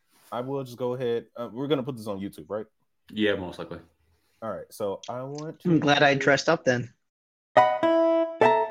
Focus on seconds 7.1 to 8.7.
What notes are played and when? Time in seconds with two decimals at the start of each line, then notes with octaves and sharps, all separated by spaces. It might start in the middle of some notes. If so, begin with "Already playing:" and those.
7.57 D#5 F#5 B5
7.83 E4
8.41 A4 D5 E5 G5 A5 A#5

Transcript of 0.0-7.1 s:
I will just go ahead. Uh, we're going to put this on YouTube, right? Yeah, most likely. All right. So I want to. I'm glad I dressed up then.